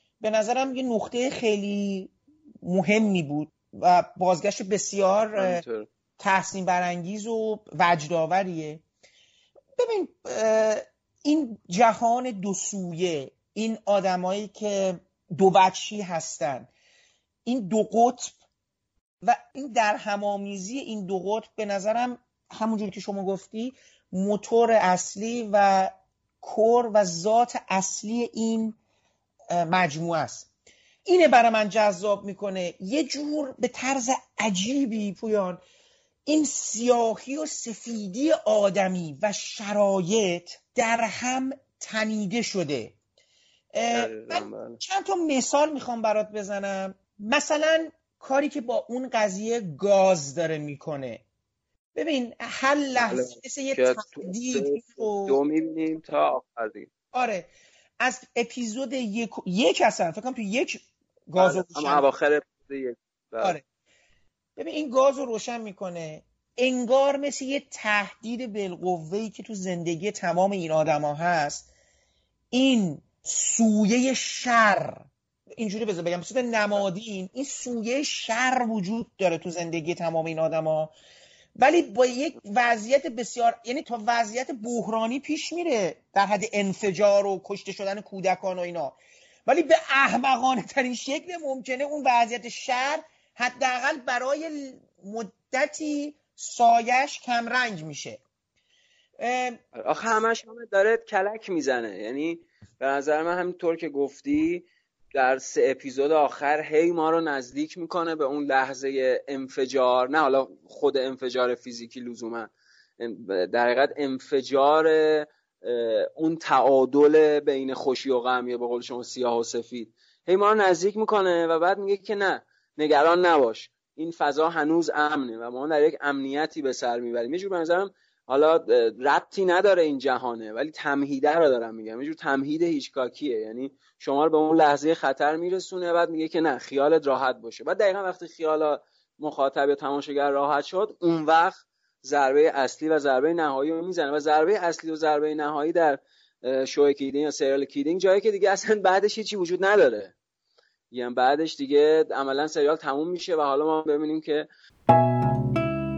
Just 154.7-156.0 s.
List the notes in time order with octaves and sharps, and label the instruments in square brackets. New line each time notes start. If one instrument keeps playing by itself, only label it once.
[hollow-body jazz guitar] B2 [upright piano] E5 G#5
[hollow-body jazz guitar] C#2
E4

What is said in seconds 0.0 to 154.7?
به نظرم یه نقطه خیلی مهمی بود و بازگشت بسیار. تحسین برانگیز و وجدآوریه ببین این جهان دو سویه این آدمایی که دو وجهی هستن این دو قطب و این در همامیزی این دو قطب به نظرم همونجوری که شما گفتی موتور اصلی و کور و ذات اصلی این مجموعه است. اینه برای من جذاب می‌کنه. یه جور به طرز عجیبی پویان. این سیاهی و سفیدی آدمی و شرایط در هم تنیده شده. من بله. چند تا مثال می‌خوام برات بزنم. مثلا کاری که با اون قضیه گاز داره می‌کنه. ببین هر لحظه مثل یه تهدید رو دو می‌بینیم تا آخر دیگه آره. از اپیزود یک یک اصلا فکر کنم تو یک گاز اما روشن اواخر اپیزود یک. بله. آره. ببین این گاز رو روشن می‌کنه. انگار مثل یه تهدید بالقوه‌ای که تو زندگی تمام این آدما هست. این سویه شر. اینجوری بذار بگم صورت نمادین. این سویه شر وجود داره تو زندگی تمام این آدما. ولی با یک وضعیت بسیار یعنی تا وضعیت بحرانی پیش میره در حد انفجار و کشته شدن کودکان و اینا. ولی به احمقانه ترین شکل ممکنه اون وضعیت شر حداقل برای مدتی سایش کمرنگ میشه. آخه همش هم داره کلک می‌زنه. یعنی به نظر من همینطور که گفتی در سه اپیزود آخر هی ما رو نزدیک می‌کنه به اون لحظه انفجار. نه حالا خود انفجار فیزیکی لزوما. در حقیقت انفجار اون تعادل بین خوشی و غم یا به قول شما سیاه و سفید. هی ما رو نزدیک می‌کنه و بعد میگه که نه. نگران نباش. این فضا هنوز امنه و ما در یک امنیتی به سر می‌بریم. یه جور به نظرم حالا ربطی نداره این جهانه ولی تمهیده رو دارم میگم. یه جور تمهید هیچکاکیه. یعنی شما رو به اون لحظه خطر میرسونه بعد میگه که نه خیالت راحت باشه. بعد دقیقا وقتی خیال مخاطب یا تماشاگر راحت شد اون وقت ضربه اصلی و ضربه نهایی رو می‌زنه. و ضربه اصلی و ضربه نهایی در شو کیدینگ یا سریال کیدینگ جایی که دیگه اصلا بعدش هیچی وجود نداره. یعنی بعدش دیگه عملا سریال تموم میشه و حالا ما ببینیم که